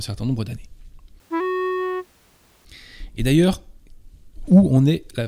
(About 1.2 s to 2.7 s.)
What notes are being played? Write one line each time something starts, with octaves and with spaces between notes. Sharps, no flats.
E4
F#4